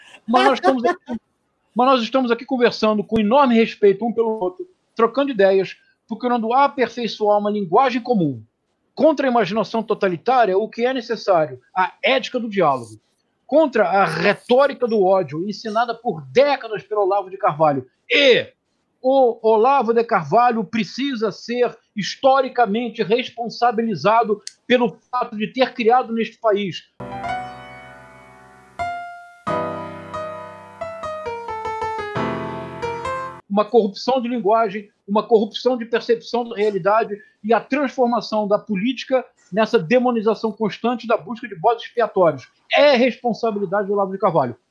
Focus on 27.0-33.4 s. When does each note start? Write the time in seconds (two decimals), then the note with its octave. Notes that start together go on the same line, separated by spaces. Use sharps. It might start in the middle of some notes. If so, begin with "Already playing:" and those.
Already playing: C2 B2 G3 B3
27.12 G5
27.24 F5
27.29 F#5
28.79 F5
29.47 G2 E3 G3 B3 D#5
30.14 D#5
30.81 E5
31.03 D#5
31.26 A#4
31.48 A4
31.65 A4
31.81 A4
31.98 G#4
32.15 F2 C3 E3 A3
32.82 A#4
33.05 C5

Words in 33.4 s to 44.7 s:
uma corrupção de linguagem, uma corrupção de percepção da realidade e a transformação da política nessa demonização constante da busca de bodes expiatórios. É responsabilidade do Olavo de Carvalho.